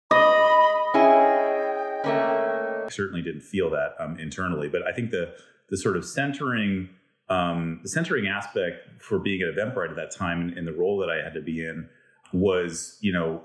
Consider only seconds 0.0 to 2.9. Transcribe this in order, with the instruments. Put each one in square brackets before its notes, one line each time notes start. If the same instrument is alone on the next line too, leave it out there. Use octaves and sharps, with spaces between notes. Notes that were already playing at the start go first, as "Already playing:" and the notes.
[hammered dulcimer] D#5 [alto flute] B5
[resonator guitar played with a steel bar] C#4 E4 G#4 [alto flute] G5
[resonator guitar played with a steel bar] A3 A#3 C#4